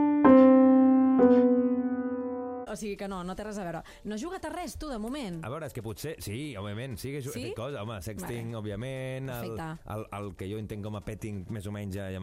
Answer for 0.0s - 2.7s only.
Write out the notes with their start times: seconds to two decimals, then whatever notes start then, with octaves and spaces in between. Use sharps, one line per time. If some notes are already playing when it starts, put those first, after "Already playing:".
Already playing: D4
0.24 C4
1.19 B3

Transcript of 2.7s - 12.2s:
o sigui que no, no té res a veure. No has jugat a res, tu, de moment? A veure, és que potser... Sí, òbviament, sí que he Sí? fet coses. Home, sexting, Vale. òbviament, el, el, el, que jo entenc com a petting, més o menys, ja, ja